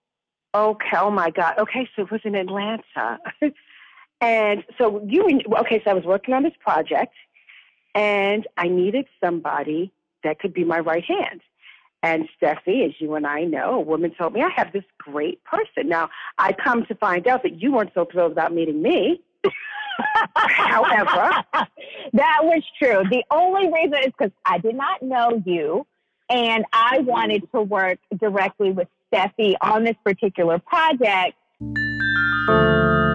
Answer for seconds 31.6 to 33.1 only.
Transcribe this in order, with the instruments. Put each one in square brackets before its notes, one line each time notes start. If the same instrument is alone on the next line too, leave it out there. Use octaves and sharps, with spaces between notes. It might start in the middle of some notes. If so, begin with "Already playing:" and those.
Already playing: [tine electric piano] C2 A#2 A3 D4
[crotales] A6
G6
F6
D#6
[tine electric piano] D#2 D3 F3 A3 [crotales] D#6